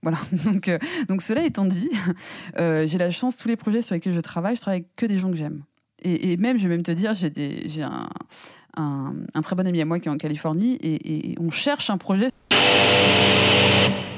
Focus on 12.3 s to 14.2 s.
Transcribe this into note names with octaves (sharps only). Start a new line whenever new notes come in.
B1 G2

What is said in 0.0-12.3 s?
Voilà. Donc, euh, donc cela étant dit, euh, j'ai la chance, tous les projets sur lesquels je travaille, je travaille avec que des gens que j'aime. Et, et même, je vais même te dire, j'ai des- j'ai un, un, très bon ami à moi qui est en Californie et, on cherche un projet